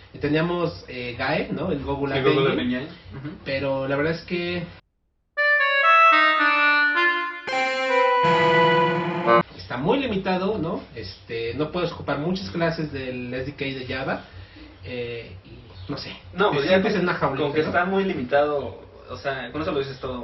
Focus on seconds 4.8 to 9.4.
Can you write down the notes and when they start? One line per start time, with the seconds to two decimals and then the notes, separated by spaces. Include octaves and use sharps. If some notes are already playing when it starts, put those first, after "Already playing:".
5.38 D5
5.60 C#5
5.84 E5
6.12 D#4
6.39 D4
6.96 F4
7.49 C5 G5
7.90 B4
8.24 E3 F3
9.26 A#2